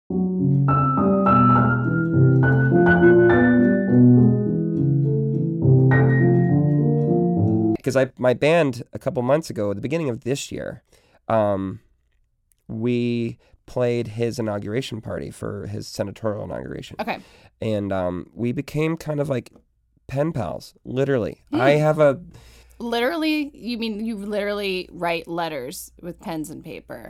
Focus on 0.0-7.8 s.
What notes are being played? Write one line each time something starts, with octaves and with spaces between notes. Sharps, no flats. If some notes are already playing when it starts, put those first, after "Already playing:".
F#3
C#3
C4 E6
G3 D#6
B2 E6
E6
G#3 F6
E3
C3
A3 F#6
F3
F#6
A#2
B3 A6
G3
B2
G#3
E3
C#3
A3
E3
C3
A3 A#6
F3
D3
A#3
F3
A2